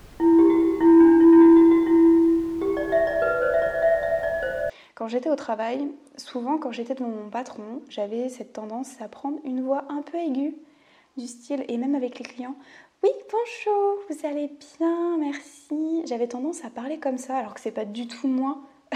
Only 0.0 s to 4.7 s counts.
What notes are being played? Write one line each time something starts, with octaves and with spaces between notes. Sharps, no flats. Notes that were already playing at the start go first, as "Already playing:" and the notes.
E4
G4
F#4
E4
D4
E4
E4
F#4
F#4
F#4
E4
G4
D5
E5
D5
B4
C5
E5
D5
E5
E5
D5
C5